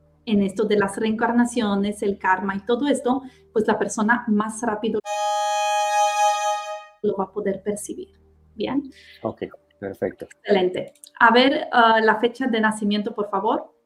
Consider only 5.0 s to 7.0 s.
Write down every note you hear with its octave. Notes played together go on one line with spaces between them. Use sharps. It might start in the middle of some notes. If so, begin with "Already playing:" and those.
D#5 G#5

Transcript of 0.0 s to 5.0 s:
en esto de las reencarnaciones, el karma y todo esto, pues la persona más rápido